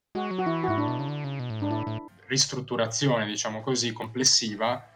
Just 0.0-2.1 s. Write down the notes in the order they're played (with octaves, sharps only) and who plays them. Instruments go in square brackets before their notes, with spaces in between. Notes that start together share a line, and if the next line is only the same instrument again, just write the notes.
[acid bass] G#3 [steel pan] F#4
[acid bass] F#3
[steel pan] F#4
[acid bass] E3 [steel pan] E4
[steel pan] F#4
[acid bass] G#2 [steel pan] E4
[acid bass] A2 [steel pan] D4
[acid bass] B2
C#3
D3
C#3
B2
A2
[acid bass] G#2 [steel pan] D4
[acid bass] A2 [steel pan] E4
[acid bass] A2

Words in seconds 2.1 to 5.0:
ristrutturazione, diciamo così, complessiva.